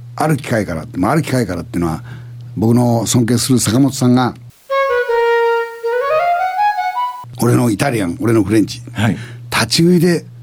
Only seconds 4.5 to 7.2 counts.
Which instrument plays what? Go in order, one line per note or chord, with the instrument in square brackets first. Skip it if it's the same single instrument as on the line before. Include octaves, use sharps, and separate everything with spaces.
[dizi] C#5
B4
A#4
A#4
B4
C#5
D#5
F5
F#5
G#5
F#5
B5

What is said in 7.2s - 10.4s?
俺のイタリアン俺のフレンチ、はい、立ち食いで